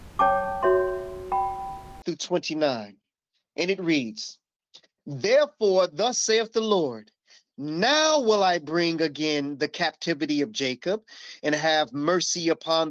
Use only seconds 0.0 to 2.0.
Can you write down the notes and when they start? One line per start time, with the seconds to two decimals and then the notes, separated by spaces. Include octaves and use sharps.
0.19 C#5 G5 A5 D6
0.63 F#4 C#5 E5 C6
1.32 G5 B5